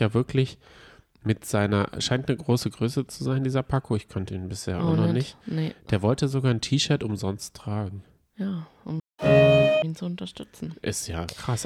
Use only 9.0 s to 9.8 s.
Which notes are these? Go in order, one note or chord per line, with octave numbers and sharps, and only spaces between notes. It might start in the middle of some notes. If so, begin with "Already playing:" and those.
D#2 C#3 G#3 D#5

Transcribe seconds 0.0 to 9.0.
ja wirklich mit seiner, scheint eine große Größe zu sein, dieser Paco. Ich kannte ihn bisher auch noch nicht. Nee. Der wollte sogar ein T-Shirt umsonst tragen. Ja, um